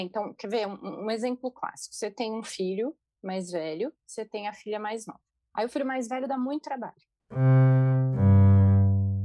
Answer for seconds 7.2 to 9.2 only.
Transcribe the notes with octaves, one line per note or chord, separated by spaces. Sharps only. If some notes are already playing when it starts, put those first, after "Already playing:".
C3
G2